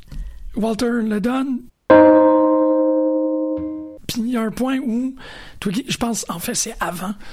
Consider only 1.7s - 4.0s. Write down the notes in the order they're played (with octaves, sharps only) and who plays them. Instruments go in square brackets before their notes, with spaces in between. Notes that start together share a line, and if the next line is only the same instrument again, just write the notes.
[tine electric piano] D#4 C5